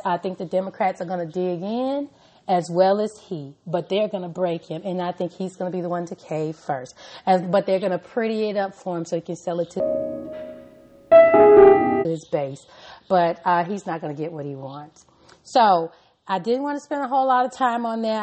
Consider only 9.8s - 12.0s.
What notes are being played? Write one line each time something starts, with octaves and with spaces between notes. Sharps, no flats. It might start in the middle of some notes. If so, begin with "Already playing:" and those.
Already playing: C#5 D#5
E5
G#4
G4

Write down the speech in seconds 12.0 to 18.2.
his base. But uh, he's not going to get what he wants. So I didn't want to spend a whole lot of time on that.